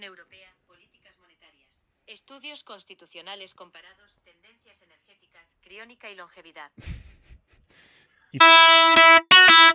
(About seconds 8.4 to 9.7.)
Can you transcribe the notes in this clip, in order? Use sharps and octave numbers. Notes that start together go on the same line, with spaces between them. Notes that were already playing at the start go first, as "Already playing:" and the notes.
Already playing: E4
E4
F#4
E4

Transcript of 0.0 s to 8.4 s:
Europea, políticas monetarias, estudios constitucionales comparados, tendencias energéticas, criónica y longevidad. Y